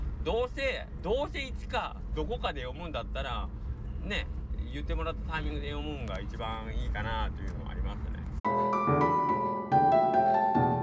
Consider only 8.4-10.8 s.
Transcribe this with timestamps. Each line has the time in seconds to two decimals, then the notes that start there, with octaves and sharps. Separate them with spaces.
8.45 E1 B5
8.73 D6
8.87 E2 D3
9.01 B5
9.29 E1 B5
9.71 E2 D3 G5
9.92 E5
10.13 E1 G5
10.34 A5
10.55 E2 B2 A5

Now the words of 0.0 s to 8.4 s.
どうせどうせいつかどこかで読むんだったらね言ってもらったタイミングで読むんが一番いいかなというのはありますね。